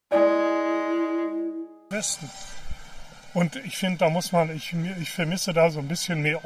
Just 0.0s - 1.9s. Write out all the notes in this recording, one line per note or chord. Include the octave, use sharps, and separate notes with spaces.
G#3 E4 D5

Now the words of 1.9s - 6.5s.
Westen. Und ich finde, da muss man, ich, ich vermisse da so ein bisschen mehr